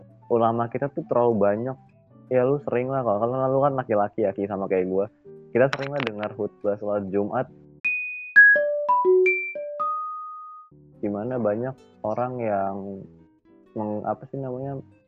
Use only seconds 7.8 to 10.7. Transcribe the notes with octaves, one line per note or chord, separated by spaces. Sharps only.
D#7
G#6
D5
B5
F#4
D7
D5
D#6